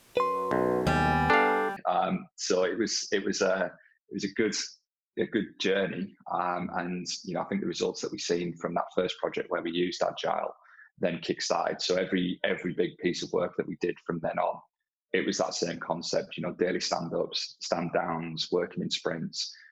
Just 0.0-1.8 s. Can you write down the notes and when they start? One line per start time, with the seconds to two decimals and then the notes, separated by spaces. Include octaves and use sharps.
0.17 F#2 F#3 B4 C6
0.51 B1
0.87 D#2 G3 B3 G#5
1.30 D4 A4 F5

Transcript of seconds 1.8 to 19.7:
Um, so it was it was a it was a good a good journey, um, and you know, I think the results that we've seen from that first project where we used agile then kickstarted. So every every big piece of work that we did from then on, it was that same concept. You know, daily stand ups, stand downs, working in sprints,